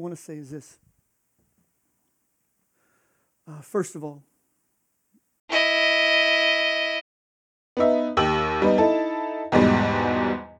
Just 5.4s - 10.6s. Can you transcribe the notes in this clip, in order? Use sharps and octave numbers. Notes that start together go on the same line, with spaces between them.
E4 D#5
B3 D#4 E5
D#2 G4 E6 F#7
G3 B3 D#4
D#4 E4 A4 A5
E2 G#2 B2 G3 G#3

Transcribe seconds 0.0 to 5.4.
want to say is this. Uh, first of all,